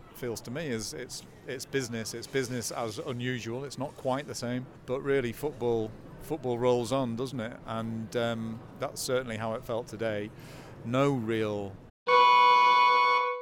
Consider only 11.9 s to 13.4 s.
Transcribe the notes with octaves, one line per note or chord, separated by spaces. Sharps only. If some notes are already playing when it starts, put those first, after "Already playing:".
B4 C#6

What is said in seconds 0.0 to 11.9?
feels to me is it's it's business. It's business as unusual. It's not quite the same, but really football football rolls on, doesn't it? And um, that's certainly how it felt today. No real